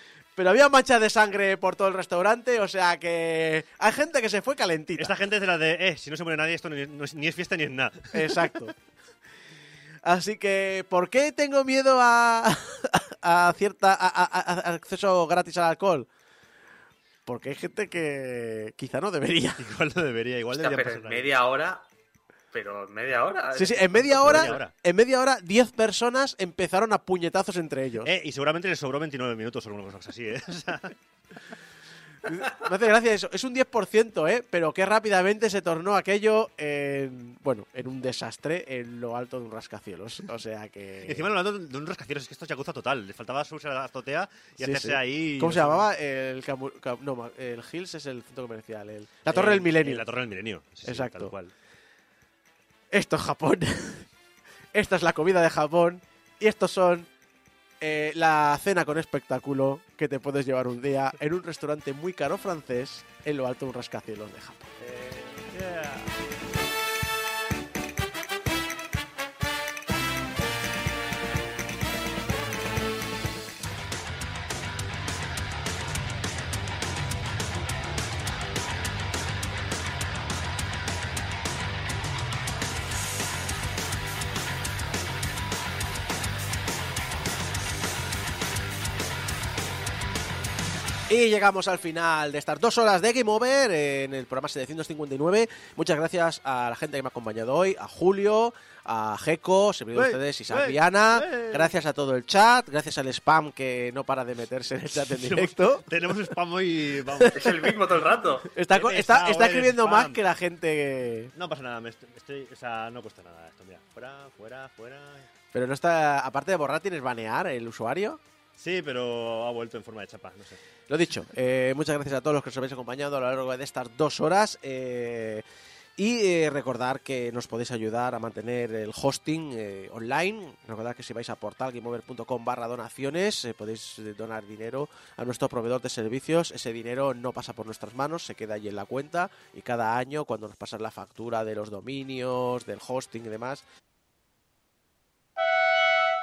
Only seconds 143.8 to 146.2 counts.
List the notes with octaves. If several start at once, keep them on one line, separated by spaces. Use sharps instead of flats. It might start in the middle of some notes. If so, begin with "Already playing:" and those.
E5 F#5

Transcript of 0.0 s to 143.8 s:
Pero había manchas de sangre por todo el restaurante, o sea que hay gente que se fue calentita. Esta gente es de la de, eh, si no se muere nadie, esto ni, no es, ni es fiesta ni es nada. Exacto. Así que, ¿por qué tengo miedo a, a cierta a, a- a- a acceso gratis al alcohol? Porque hay gente que quizá no debería. Igual no debería, igual Hostia, debería pero en pasar. media hora. Pero en media hora. Sí, sí, en media hora, Media hora. en media hora, 10 personas empezaron a puñetazos entre ellos. Eh, y seguramente les sobró 29 minutos o alguna cosa así, ¿eh? O sea, Me hace gracia eso. Es un 10%, ¿eh? Pero qué rápidamente se tornó aquello en, bueno, en un desastre en lo alto de un rascacielos. O sea que... y encima hablando de un rascacielos, es que esto es yakuza total. Les faltaba subirse a la azotea y Sí, hacerse sí. ahí... ¿Cómo se llamaba? El, Camu- Cam- no, el Hills es el centro comercial. el- la Torre eh, del Milenio. eh, La Torre del Milenio. Sí, sí, Exacto. tal cual. Esto es Japón. Esta es la comida de Japón. Y estos son eh, la cena con espectáculo que te puedes llevar un día en un restaurante muy caro francés en lo alto de un rascacielos de Japón. Y llegamos al final de estas dos horas de Game Over en el programa 759. Muchas gracias a la gente que me ha acompañado hoy, a Julio, a Jeco, servidor de ustedes, ¡Ey! Viana. Gracias a todo el chat, gracias al spam que no para de meterse en el chat en directo. Tenemos spam hoy... Vamos. Es el mismo todo el rato. Está, escribiendo spam. más que la gente que... No pasa nada, me estoy, estoy- o sea, no cuesta nada esto. Mira, fuera, fuera, fuera. Pero no está... Aparte de borrar, ¿tienes banear el usuario? Sí, pero ha vuelto en forma de chapa, no sé. Lo dicho, eh, muchas gracias a todos los que os habéis acompañado a lo largo de estas dos horas. eh, y eh, recordar que nos podéis ayudar a mantener el hosting eh, online. Recordad que si vais a portalgameover.com barra donaciones eh, podéis eh, donar dinero a nuestro proveedor de servicios. Ese dinero no pasa por nuestras manos, se queda ahí en la cuenta y cada año cuando nos pasan la factura de los dominios, del hosting y demás,